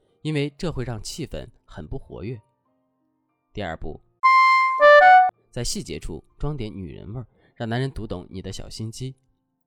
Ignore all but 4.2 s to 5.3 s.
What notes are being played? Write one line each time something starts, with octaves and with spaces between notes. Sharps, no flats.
C6
D5
F#5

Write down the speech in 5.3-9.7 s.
在细节处装点女人味儿，让男人读懂你的小心机。